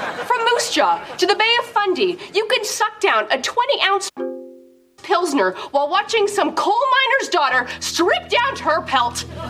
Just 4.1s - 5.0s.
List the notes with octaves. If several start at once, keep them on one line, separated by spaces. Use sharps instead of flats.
C4 F4 G4 C5